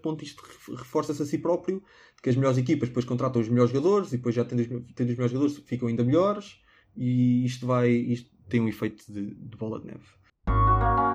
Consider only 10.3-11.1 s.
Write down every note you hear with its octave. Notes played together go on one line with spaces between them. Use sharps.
G#1 F#2 C#6
F#4
A#3
C#4